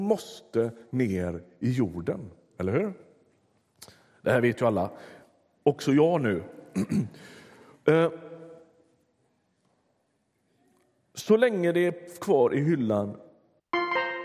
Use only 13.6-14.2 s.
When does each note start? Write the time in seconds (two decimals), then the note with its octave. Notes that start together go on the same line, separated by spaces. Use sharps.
13.73 F4 C6
13.91 C6
13.95 C5 A#5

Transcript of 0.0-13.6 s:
måste ner i jorden, eller hur? Det här vet ju alla. Också jag nu. Eh, så länge det är kvar i hyllan,